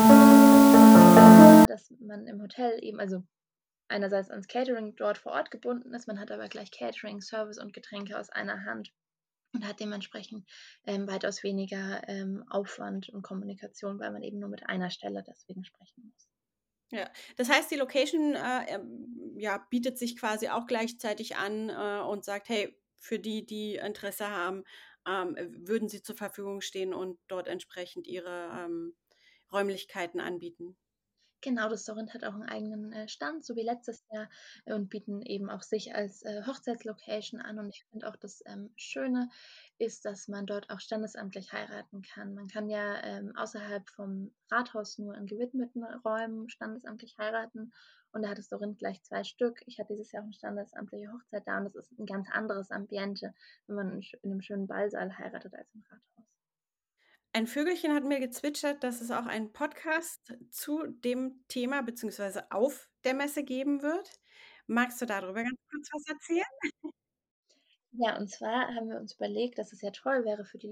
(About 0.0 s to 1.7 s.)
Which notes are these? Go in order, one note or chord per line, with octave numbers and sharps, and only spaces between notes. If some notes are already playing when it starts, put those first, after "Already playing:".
Already playing: A3
C#4
C#4
C#4
A3
F3
A3
D#4